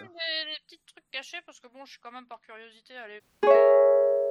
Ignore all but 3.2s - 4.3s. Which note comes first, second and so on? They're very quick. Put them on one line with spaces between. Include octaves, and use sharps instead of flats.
G#4 C#5 E5 A#4